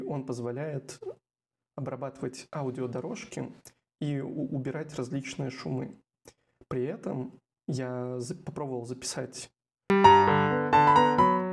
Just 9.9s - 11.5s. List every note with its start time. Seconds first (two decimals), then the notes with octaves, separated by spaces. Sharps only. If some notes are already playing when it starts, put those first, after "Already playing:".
Already playing: G3
10.04 G2 A#5
10.27 D3
10.50 B3
10.73 D3 A5
10.87 B5
10.95 B3 A#5
11.18 F#3 B5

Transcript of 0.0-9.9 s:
он позволяет обрабатывать аудиодорожки и убирать различные шумы. При этом я попробовал записать